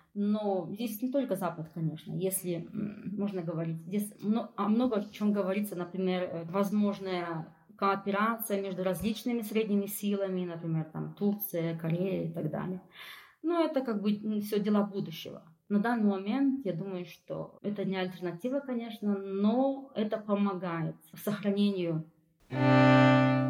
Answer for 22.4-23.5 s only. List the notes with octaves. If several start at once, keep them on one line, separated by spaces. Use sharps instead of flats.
C3 D4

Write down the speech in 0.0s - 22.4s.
но здесь не только Запад, конечно, если можно говорить. Здесь о много о чем говорится, например, э, возможная кооперация между различными средними силами, например, там Турция, Корея и так далее. Но это как бы все дела будущего. На данный момент я думаю, что это не альтернатива, конечно, но это помогает сохранению